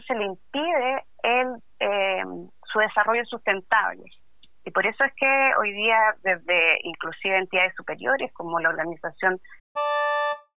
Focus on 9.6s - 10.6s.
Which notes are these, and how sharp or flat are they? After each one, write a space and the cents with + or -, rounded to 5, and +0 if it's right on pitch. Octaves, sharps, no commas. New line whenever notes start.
D5 +0 A5 +0